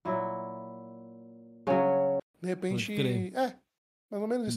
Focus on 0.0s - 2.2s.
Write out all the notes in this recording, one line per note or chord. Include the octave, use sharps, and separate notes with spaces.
A#2 F#3 E4
C#3 F#3 C#4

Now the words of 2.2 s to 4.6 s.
De repente. É, mais ou menos isso.